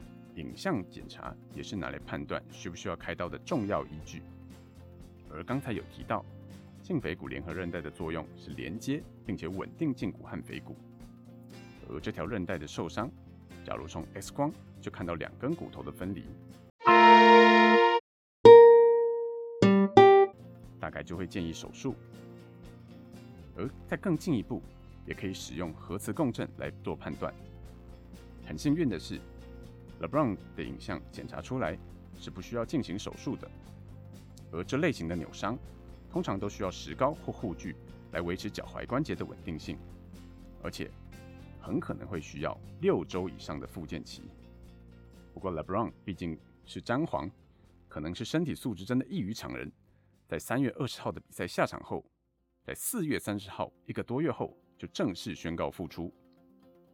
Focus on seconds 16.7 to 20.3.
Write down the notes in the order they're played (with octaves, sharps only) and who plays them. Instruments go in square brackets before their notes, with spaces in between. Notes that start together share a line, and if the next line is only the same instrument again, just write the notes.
[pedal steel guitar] A3 C6 E6 [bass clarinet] F4 [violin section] A#4 [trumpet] A#5
[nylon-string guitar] A#4
G3
G4